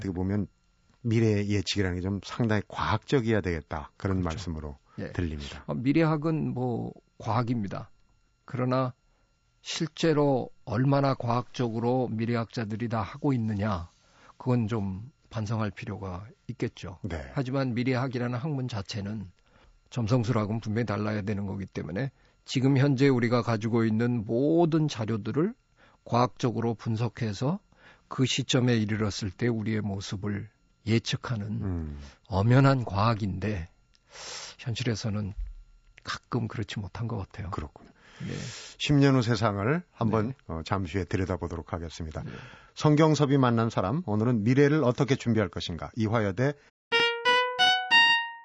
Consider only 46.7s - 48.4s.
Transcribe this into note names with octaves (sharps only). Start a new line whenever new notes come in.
A#4
B4
F#5
A#5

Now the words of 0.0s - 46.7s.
어떻게 보면 미래 예측이라는 게 좀 상당히 과학적이어야 되겠다 그런 그렇죠. 말씀으로 예. 들립니다. 어, 미래학은 뭐 과학입니다. 그러나 실제로 얼마나 과학적으로 미래학자들이 다 하고 있느냐 그건 좀 반성할 필요가 있겠죠. 네. 하지만 미래학이라는 학문 자체는 점성술하고는 분명히 달라야 되는 거기 때문에 지금 현재 우리가 가지고 있는 모든 자료들을 과학적으로 분석해서 그 시점에 이르렀을 때 우리의 모습을 예측하는 음. 엄연한 과학인데 현실에서는 가끔 그렇지 못한 것 같아요. 그렇군요. 네. 10년 후 세상을 한번 네. 어, 잠시 후에 들여다보도록 하겠습니다. 네. 성경섭이 만난 사람, 오늘은 미래를 어떻게 준비할 것인가, 이화여대